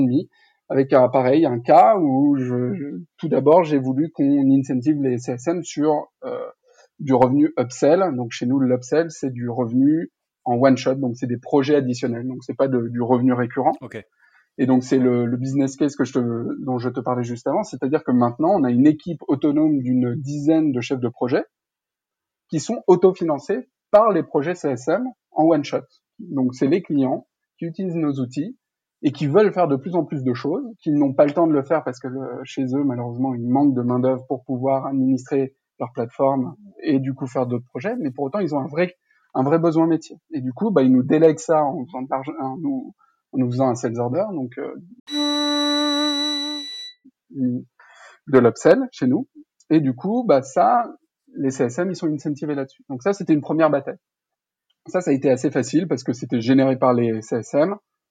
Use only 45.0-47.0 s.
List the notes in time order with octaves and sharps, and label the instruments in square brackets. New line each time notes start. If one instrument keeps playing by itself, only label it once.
[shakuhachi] D4 [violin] B6